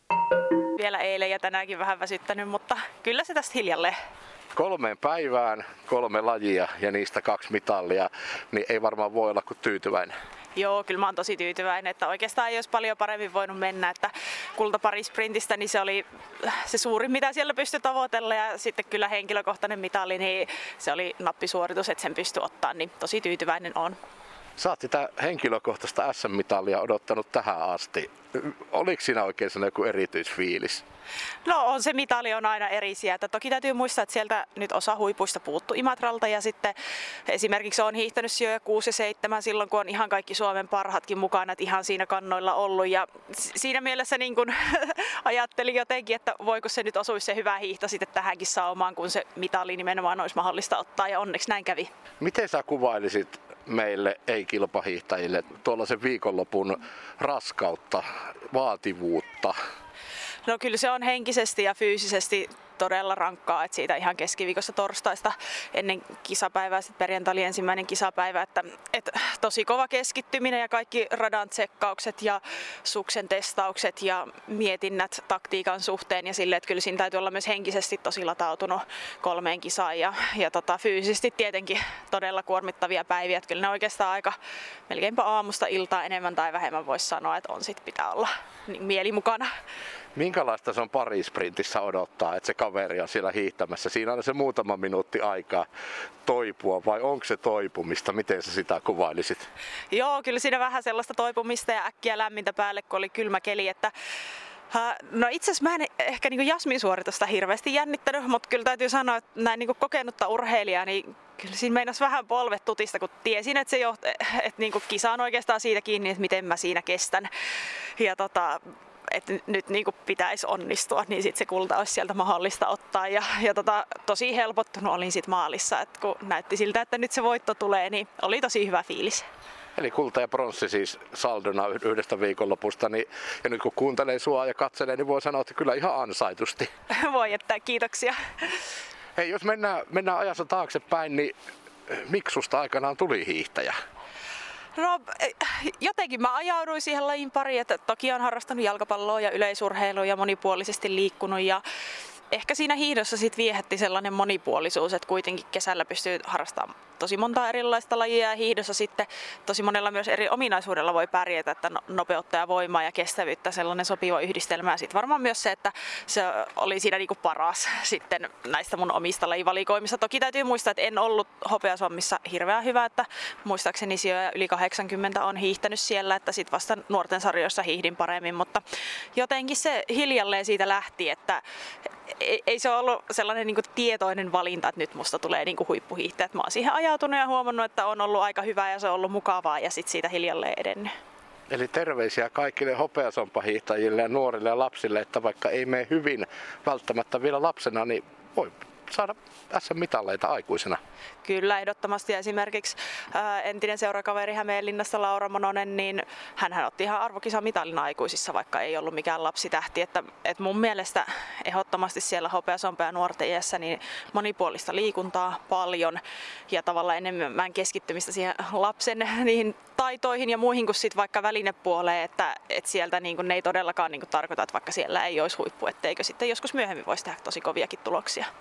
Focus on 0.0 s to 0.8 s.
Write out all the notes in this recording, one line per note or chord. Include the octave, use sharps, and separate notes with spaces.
A#5
C5
E4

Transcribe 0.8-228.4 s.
vielä eilen ja tänäänkin vähän väsyttänyt, mutta kyllä se tästä hiljalleen. Kolmeen päivään, kolme lajia ja niistä kaksi mitallia, niin ei varmaan voi olla kuin tyytyväinen. Joo, kyllä mä oon tosi tyytyväinen, että oikeastaan ei olisi paljon paremmin voinut mennä, että kultaparisprintistä niin se oli se suurin, mitä siellä pystyi tavoitella ja sitten kyllä henkilökohtainen mitali, niin se oli nappisuoritus, että sen pystyi ottaa, niin tosi tyytyväinen on. Sä oot sitä henkilökohtaista SM-mitalia odottanut tähän asti. Oliko siinä oikein joku erityisfiilis? No on se mitali on aina eri sieltä. Toki täytyy muistaa, että sieltä nyt osa huipuista puuttu Imatralta ja sitten esimerkiksi on hiihtänyt syö 6 ja 7 silloin, kun on ihan kaikki Suomen parhaatkin mukana, että ihan siinä kannoilla ollut. Ja siinä mielessä niin kun ajattelin jotenkin, että voiko se nyt osuisi se hyvä hiihto sitten tähänkin saumaan, kun se mitali nimenomaan olisi mahdollista ottaa ja onneksi näin kävi. Miten sä kuvailisit meille ei-kilpahiihtäjille tuollaisen viikonlopun raskautta, vaativuutta? No kyllä se on henkisesti ja fyysisesti todella rankkaa, että siitä ihan keskiviikosta torstaista ennen kisapäivää, sitten perjantai oli ensimmäinen kisapäivä, että, että tosi kova keskittyminen ja kaikki radan tsekkaukset ja suksen testaukset ja mietinnät taktiikan suhteen ja sille, että kyllä siinä täytyy olla myös henkisesti tosi latautunut kolmeen kisaan ja, ja tota, fyysisesti tietenkin todella kuormittavia päiviä, että kyllä ne oikeastaan aika melkeinpä aamusta iltaa enemmän tai vähemmän voisi sanoa, että on sit pitää olla niin mieli mukana. Minkälaista se on parisprintissä odottaa, että se kaveri on siellä hiihtämässä? Siinä on se muutama minuutti aikaa toipua vai onko se toipumista? Miten sä sitä kuvailisit? Joo, kyllä siinä vähän sellaista toipumista ja äkkiä lämmintä päälle, kun oli kylmä keli, että No itse asiassa mä en ehkä niin Jasmin suoritusta hirveästi jännittänyt, mutta kyllä täytyy sanoa, että näin niin kokenutta urheilijaa, niin kyllä siinä meinas vähän polvet tutista, kun tiesin, että, se joht- että niin kisa on oikeastaan siitä kiinni, että miten mä siinä kestän. Ja tota, että nyt niin kuin pitäisi onnistua, niin sitten se kulta olisi sieltä mahdollista ottaa. Ja, ja tota, tosi helpottunut olin sitten maalissa, että kun näytti siltä, että nyt se voitto tulee, niin oli tosi hyvä fiilis. Eli kulta ja pronssi siis saldona yhdestä viikonlopusta. Niin, ja nyt kun kuuntelee sua ja katselee, niin voi sanoa, että kyllä ihan ansaitusti. voi, että kiitoksia. Hei, jos mennään, mennään ajassa taaksepäin, niin miksusta aikanaan tuli hiihtäjä? No jotenkin mä ajauduin siihen lajin pariin, että toki on harrastanut jalkapalloa ja yleisurheilua ja monipuolisesti liikkunut ja ehkä siinä hiihdossa sitten viehätti sellainen monipuolisuus, että kuitenkin kesällä pystyy harrastamaan tosi monta erilaista lajia ja hiihdossa sitten tosi monella myös eri ominaisuudella voi pärjätä, että no, nopeutta ja voimaa ja kestävyyttä, sellainen sopiva yhdistelmä ja sitten varmaan myös se, että se oli siinä niinku paras sitten näistä mun omista lajivalikoimista. Toki täytyy muistaa, että en ollut hopeasommissa hirveän hyvä, että muistaakseni sijoja yli 80 on hiihtänyt siellä, että sitten vasta nuorten sarjoissa hiihdin paremmin, mutta jotenkin se hiljalleen siitä lähti, että ei, ei se ollut sellainen niin tietoinen valinta, että nyt musta tulee niin huippuhiihtäjä. Mä oon siihen ajautunut ja huomannut, että on ollut aika hyvää ja se on ollut mukavaa ja sitten siitä hiljalleen edennyt. Eli terveisiä kaikille hopeasompahiihtäjille ja nuorille ja lapsille, että vaikka ei mene hyvin välttämättä vielä lapsena, niin voi saada SM-mitalleita aikuisena. Kyllä, ehdottomasti. Esimerkiksi ää, entinen seurakaveri Hämeenlinnasta Laura Mononen, niin hän otti ihan arvokisamitalin aikuisissa, vaikka ei ollut mikään lapsitähti. Että, että mun mielestä ehdottomasti siellä hopeasompea nuorten iässä niin monipuolista liikuntaa paljon ja tavallaan enemmän keskittymistä siihen lapsen niihin taitoihin ja muihin kuin sit vaikka välinepuoleen, että, että sieltä niin kuin, ne ei todellakaan niin kuin, tarkoita, että vaikka siellä ei olisi huippu, etteikö sitten joskus myöhemmin voisi tehdä tosi koviakin tuloksia.